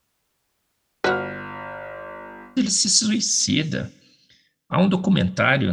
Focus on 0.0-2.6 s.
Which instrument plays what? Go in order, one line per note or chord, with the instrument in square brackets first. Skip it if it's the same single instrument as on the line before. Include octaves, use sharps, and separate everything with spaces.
[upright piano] G1 F6 [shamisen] F#4 B4